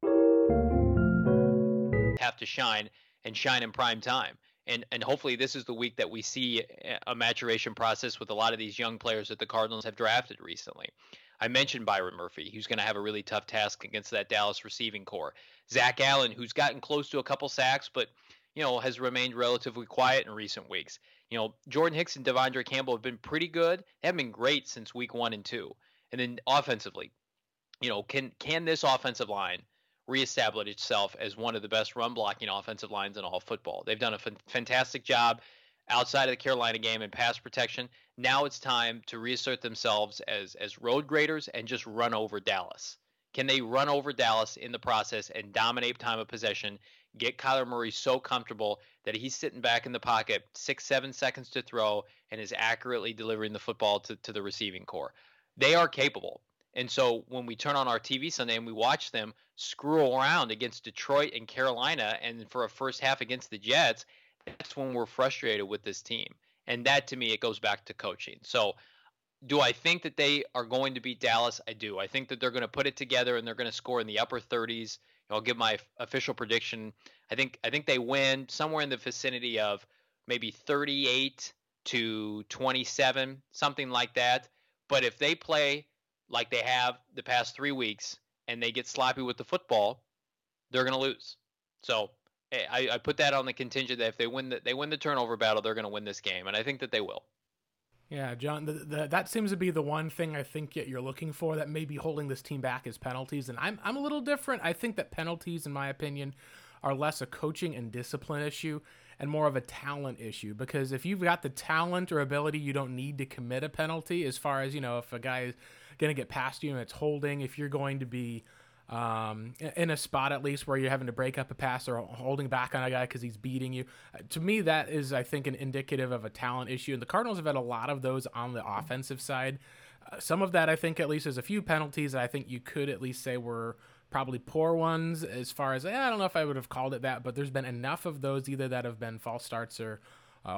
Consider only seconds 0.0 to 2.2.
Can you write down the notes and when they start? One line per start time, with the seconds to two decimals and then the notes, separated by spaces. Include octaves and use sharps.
0.03 E4 G4 A4 A#4 C#5
0.49 D2 A#3 F5
0.71 D2 G#2 C4 F4
0.94 G1 A#2 F3 A3 F6
1.24 C#3 A3 B3 F#4 B4 C#5
1.92 B1 A2 G#4 B4 B6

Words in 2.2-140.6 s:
have to shine and shine in prime time. And and hopefully this is the week that we see a maturation process with a lot of these young players that the Cardinals have drafted recently. I mentioned Byron Murphy, who's going to have a really tough task against that Dallas receiving corps. Zach Allen, who's gotten close to a couple sacks, but you know has remained relatively quiet in recent weeks. You know, Jordan Hicks and De'Vondre Campbell have been pretty good. They haven't been great since week one and two. And then offensively, you know, can can this offensive line reestablish itself as one of the best run blocking offensive lines in all football. They've done a f- fantastic job outside of the Carolina game and pass protection. Now it's time to reassert themselves as as road graders and just run over Dallas. Can they run over Dallas in the process and dominate time of possession? Get Kyler Murray so comfortable that he's sitting back in the pocket, six, seven seconds to throw, and is accurately delivering the football to, to the receiving corps. They are capable. And so when we turn on our TV Sunday and we watch them screw around against Detroit and Carolina and for a first half against the Jets, that's when we're frustrated with this team. And that to me, it goes back to coaching. So do I think that they are going to beat Dallas? I do. I think that they're going to put it together and they're going to score in the upper 30s. I'll give my official prediction. I think I think they win somewhere in the vicinity of maybe 38 to 27, something like that. But if they play like they have the past three weeks and they get sloppy with the football, they're going to lose. So eh, I, I, put that on the contingent that if they win the, they win the turnover battle, they're going to win this game, and I think that they will. Yeah, John, the, the, that seems to be the one thing I think you're looking for that may be holding this team back is penalties, and I'm I'm a little different. I think that penalties, in my opinion, are less a coaching and discipline issue and more of a talent issue because if you've got the talent or ability, you don't need to commit a penalty. As far as you know, if a guy is going to get past you and it's holding, if you're going to be um, in a spot at least where you're having to break up a pass or holding back on a guy because he's beating you. Uh, to me, that is, I think, an indicative of a talent issue. And the Cardinals have had a lot of those on the offensive side. Uh, some of that, I think, at least, is a few penalties that I think you could at least say were probably poor ones as far as I don't know if I would have called it that, but there's been enough of those either that have been false starts or uh,